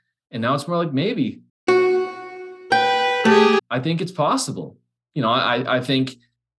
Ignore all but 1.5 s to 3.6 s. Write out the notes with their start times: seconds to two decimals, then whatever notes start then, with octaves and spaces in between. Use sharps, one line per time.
1.68 F#4
2.72 B4 G5
3.25 A3 G4 G#4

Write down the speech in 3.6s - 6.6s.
I think it's possible. You know, I, I think